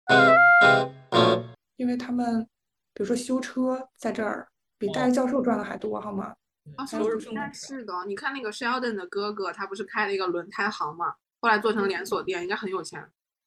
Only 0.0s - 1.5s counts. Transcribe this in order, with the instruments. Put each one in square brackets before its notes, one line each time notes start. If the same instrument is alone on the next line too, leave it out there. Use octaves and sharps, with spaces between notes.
[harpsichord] C3 E3 G#3 C4 [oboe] F#5
[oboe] F5
E5
F5
[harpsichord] C3 E3 G#3 C4
B1 A#2 F3 A3 C#4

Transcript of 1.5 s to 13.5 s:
因为他们。比如说修车在这儿比大学教授赚的还多，好吗？啊，应该是的。你看那个 Sheldon 的哥哥，他不是开了一个轮胎行嘛，后来做成连锁店，应该很有钱。